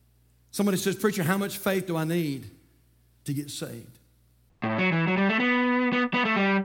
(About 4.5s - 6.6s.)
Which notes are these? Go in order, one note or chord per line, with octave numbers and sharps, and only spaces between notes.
A2
F#3
E3
F#3
G3
A3
B3
B3
B3
A3
G3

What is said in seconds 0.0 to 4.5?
Somebody says, Preacher, how much faith do I need to get saved?